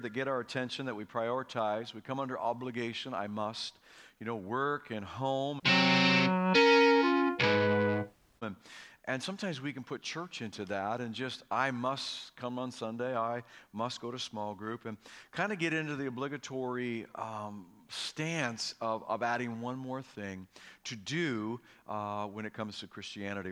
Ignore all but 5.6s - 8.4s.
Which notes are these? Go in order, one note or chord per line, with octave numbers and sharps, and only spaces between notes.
C3 F#3 C4
C#4 A#4
F4
B1 G#2 B4